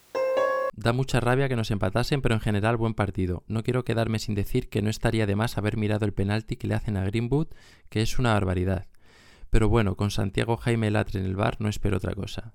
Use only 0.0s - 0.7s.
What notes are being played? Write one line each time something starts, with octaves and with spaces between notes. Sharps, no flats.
C5
C#5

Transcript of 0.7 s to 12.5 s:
Da mucha rabia que nos empatasen, pero en general buen partido. No quiero quedarme sin decir que no estaría de más haber mirado el penalti que le hacen a Greenwood, que es una barbaridad. Pero bueno, con Santiago Jaime Latre en el bar no espero otra cosa.